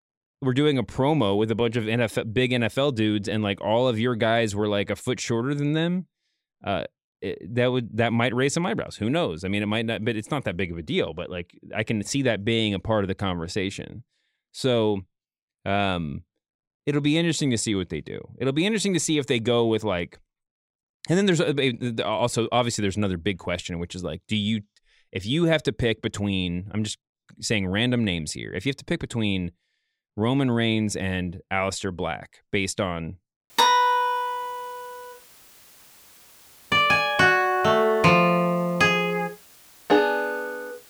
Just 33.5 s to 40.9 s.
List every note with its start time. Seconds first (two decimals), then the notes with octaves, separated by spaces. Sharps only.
33.58 B4 A#5
36.72 D5
36.90 G#5
37.19 F#4
37.64 A3
38.04 F3
38.80 G#4
39.90 B3 D4 G#4